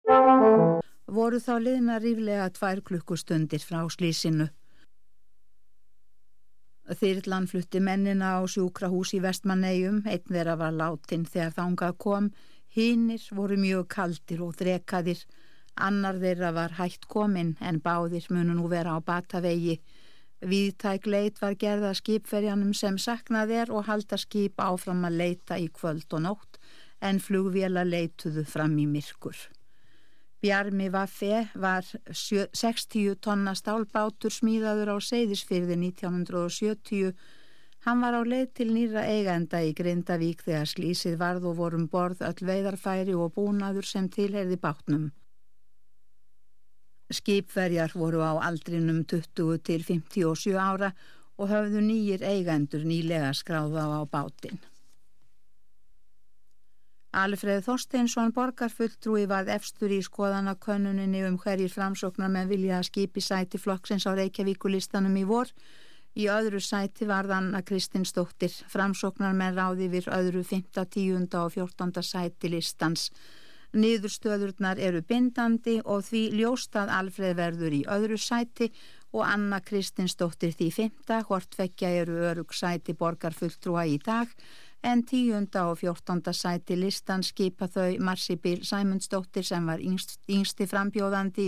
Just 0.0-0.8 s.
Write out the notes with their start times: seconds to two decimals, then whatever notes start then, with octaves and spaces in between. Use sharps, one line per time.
0.07 C4 A4
0.24 C4
0.40 A3
0.57 E3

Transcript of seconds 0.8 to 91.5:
voru þá liðna ríflega tvær klukkustundir frá slísinu. Þyrlan flutti mennina á sjúkrahús í vestmannegjum, einn vera var látin þegar þangað kom, hinnir voru mjög kaldir og drekaðir, annar þeirra var hægt komin en báðir munu nú vera á batavegi. Víðtæk leit var gerða skipferjanum sem saknað er og halda skip áfram að leita í kvöld og nótt en flugvela leituðu fram í myrkur. Bjarmi Vaffe var 60 tonna stálbátur smíðaður á Seyðisfyrði 1970. Hann var á leið til nýra eigenda í Grindavík þegar slísið varð og vorum borð öll veidarfæri og búnaður sem tilherði bátnum. Skipverjar voru á aldrinum 20 til 57 ára og höfðu nýjir eigendur nýlega skráða á bátinn. Alfreð Þorsteinsson borgarfulltrúi varð efstur í skoðana könnuninni um hverjir framsóknar með vilja að skipi sæti flokksins á Reykjavíkulistanum í vor. Í öðru sæti varð Anna Kristinsdóttir, framsóknar með ráði við öðru 5., 10. og 14. sæti listans. Niðurstöðurnar eru bindandi og því ljóstað Alfreð verður í öðru sæti og Anna Kristinsdóttir því 5. hvort vekja eru örug sæti borgarfulltrúa í dag en tíunda og fjórtonda sæti listan skipa þau Marsipil Sæmundsdóttir sem var yngst, yngsti frambjóðandi